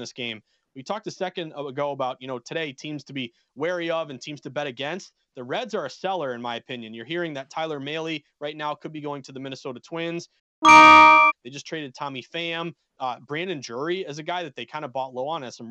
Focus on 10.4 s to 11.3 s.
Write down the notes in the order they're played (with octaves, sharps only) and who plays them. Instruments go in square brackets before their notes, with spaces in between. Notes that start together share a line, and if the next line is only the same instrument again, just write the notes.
[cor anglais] D#4 [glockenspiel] D6 D7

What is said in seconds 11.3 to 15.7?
They just traded Tommy Pham. Uh, Brandon Drury is a guy that they kind of bought low on, has some